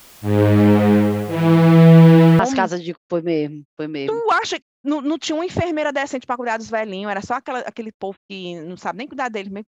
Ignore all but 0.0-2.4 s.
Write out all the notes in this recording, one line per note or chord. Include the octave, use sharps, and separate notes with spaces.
G#2
E3